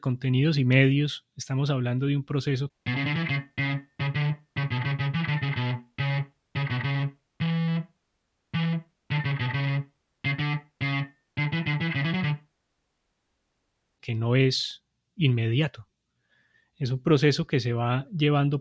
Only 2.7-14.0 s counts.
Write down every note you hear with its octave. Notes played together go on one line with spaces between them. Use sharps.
B2
C#3
D3
E3
C#3
C#3
C#3
D3
C#3
B2
C#3
C#3
E3
D3
C#3
B2
C#3
C#3
B2
C#3
E3
E3
D3
C#3
B2
C#3
C#3
D3
C#3
D3
E3
D3
E3
C#3
E3
F#3
D3